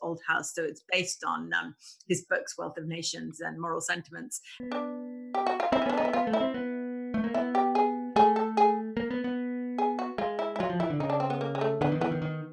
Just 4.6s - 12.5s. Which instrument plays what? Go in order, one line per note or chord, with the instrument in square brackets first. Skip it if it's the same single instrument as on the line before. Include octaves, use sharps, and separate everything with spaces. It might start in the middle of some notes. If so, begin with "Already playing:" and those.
Already playing: [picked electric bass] B3
[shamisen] D4
G4
F#4
F4
[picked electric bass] C4 [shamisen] E4
[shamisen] C#4
[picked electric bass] B3 [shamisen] D4
[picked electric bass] B3 [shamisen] D#4
[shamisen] E4
[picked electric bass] B3 [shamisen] F4
[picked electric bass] A3
[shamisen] E4
[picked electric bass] C4
B3
A3
A#3
[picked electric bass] B3 [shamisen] E4
[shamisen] G4
G#4
[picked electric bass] A3 [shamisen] G#4
[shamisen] A4
G#4
[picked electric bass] A#3
B3
B3
[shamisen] G#4
F#4
[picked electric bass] G#3 [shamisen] F4
[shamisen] E4
E4
[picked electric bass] F#3 [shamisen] F4
[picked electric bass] F3
[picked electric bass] E3 [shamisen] E4
[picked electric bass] D3
[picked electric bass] C#3 [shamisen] D#4
[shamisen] D4
C4
B3
A#3
G#3
A3
[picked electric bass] D3 [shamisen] B3
[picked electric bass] D#3
[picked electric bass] E3 [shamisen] B3
[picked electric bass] D#3
D#3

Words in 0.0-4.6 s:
old house. So it's based on um, his books, Wealth of Nations and Moral Sentiments.